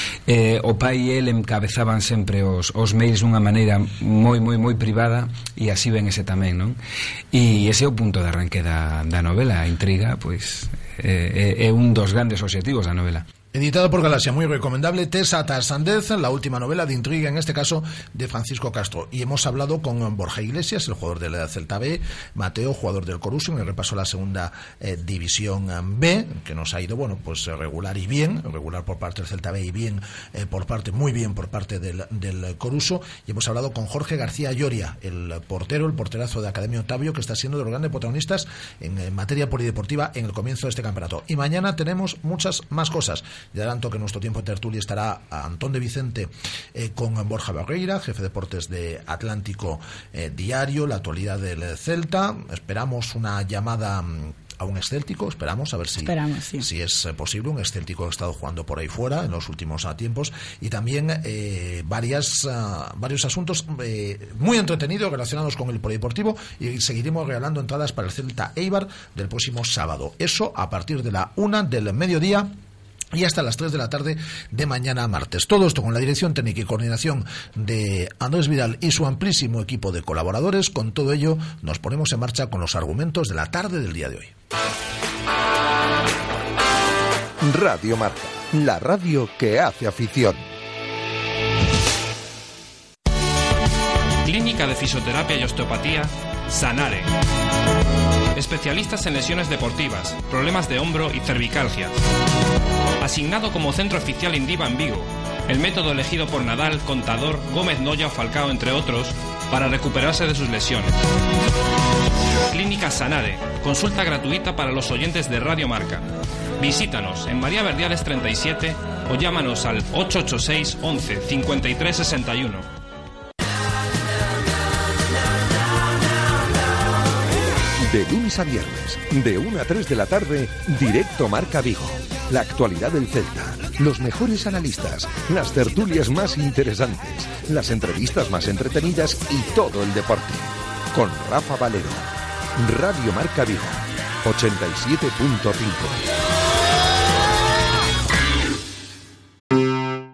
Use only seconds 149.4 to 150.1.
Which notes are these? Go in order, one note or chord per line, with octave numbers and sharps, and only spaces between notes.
C3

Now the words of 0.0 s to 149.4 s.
Eh, o pai e el encabezaban sempre os, os mails dunha maneira moi moi moi privada e así ven ese tamén non? E ese é o punto de arranque da, da novela a intriga pois, eh, é, é un dos grandes objetivos da novela. Editado por Galaxia, muy recomendable, Tessa Tarsandez, la última novela de intriga, en este caso, de Francisco Castro. Y hemos hablado con Borja Iglesias, el jugador de la Celta B, Mateo, jugador del Coruso, en el repaso a la segunda eh, división B, que nos ha ido, bueno, pues regular y bien, regular por parte del Celta B y bien eh, por parte, muy bien por parte del, Coruso. Y hemos hablado con Jorge García Lloria, el portero, el porterazo de Academia Otavio, que está siendo de los grandes protagonistas en materia polideportiva en el comienzo de este campeonato. Y mañana tenemos muchas más cosas. De adelanto que en nuestro tiempo de tertulia estará Antón de Vicente eh, con Borja Barreira, jefe de deportes de Atlántico eh, Diario, la actualidad del Celta. Esperamos una llamada mm, a un escéltico, esperamos a ver si, esperamos, sí. si es eh, posible, un escéltico que ha estado jugando por ahí fuera en los últimos uh, tiempos y también eh, varias, uh, varios asuntos eh, muy entretenidos relacionados con el polideportivo y seguiremos regalando entradas para el Celta Eibar del próximo sábado. Eso a partir de la una del mediodía y hasta las 3 de la tarde de mañana martes. Todo esto con la dirección técnica y coordinación de Andrés Vidal y su amplísimo equipo de colaboradores. Con todo ello, nos ponemos en marcha con los argumentos de la tarde del día de hoy. Radio Marca, la radio que hace afición. Clínica de Fisioterapia y Osteopatía, Sanare. Especialistas en lesiones deportivas, problemas de hombro y cervicalgia. Asignado como centro oficial Indiva en Vigo, el método elegido por Nadal, Contador, Gómez Noya o Falcao, entre otros, para recuperarse de sus lesiones. Clínica Sanare, consulta gratuita para los oyentes de Radio Marca. Visítanos en María Verdiales 37 o llámanos al 886 11 53 61. De lunes a viernes, de 1 a 3 de la tarde, directo Marca Vigo. La actualidad del Celta, los mejores analistas, las tertulias más interesantes, las entrevistas más entretenidas y todo el deporte. Con Rafa Valero. Radio Marca Vigo, 87.5.